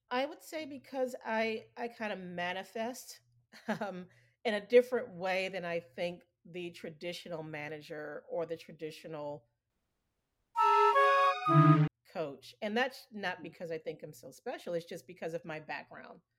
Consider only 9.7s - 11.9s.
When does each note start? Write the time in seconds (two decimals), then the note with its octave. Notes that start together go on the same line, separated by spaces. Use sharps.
10.58 G#4 A5 A#5 E6
10.93 C#5 F#5 C#6 D#6
11.46 D3 D#3 E4 D#6